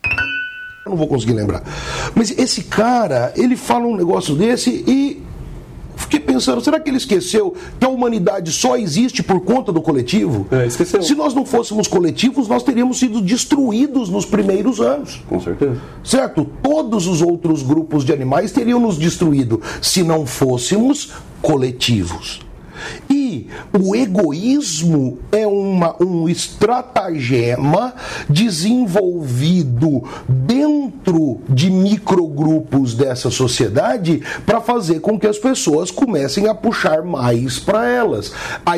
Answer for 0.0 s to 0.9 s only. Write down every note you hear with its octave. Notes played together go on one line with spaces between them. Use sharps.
D#7
E7
F#6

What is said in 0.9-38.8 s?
eu não vou conseguir lembrar. Mas esse cara, ele fala um negócio desse e pensando, será que ele esqueceu que a humanidade só existe por conta do coletivo? É, esqueceu. Se nós não fôssemos coletivos, nós teríamos sido destruídos nos primeiros anos. Com certeza. Certo? Todos os outros grupos de animais teriam nos destruído se não fôssemos coletivos. O egoísmo é uma, um estratagema desenvolvido dentro de microgrupos dessa sociedade para fazer com que as pessoas comecem a puxar mais para elas. A